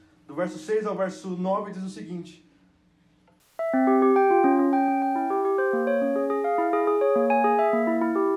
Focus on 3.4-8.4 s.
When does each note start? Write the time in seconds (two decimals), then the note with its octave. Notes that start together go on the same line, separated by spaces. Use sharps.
3.59 E5
3.74 C4
3.87 G4
4.02 G4
4.16 G5
4.31 F4
4.44 C#4
4.59 C#4
4.73 G5
4.88 C#4
5.02 G5
5.16 E4
5.30 G4
5.45 G4
5.58 C5
5.73 A#3
5.87 C#5
6.02 C#4
6.16 G#4
6.30 G#4
6.44 F5
6.58 E4
6.73 G#4
6.87 G#4
7.01 C#5
7.16 A#3
7.30 G#5
7.44 G#4
7.59 E5
7.73 A#3
7.87 E4
8.01 E4
8.16 G4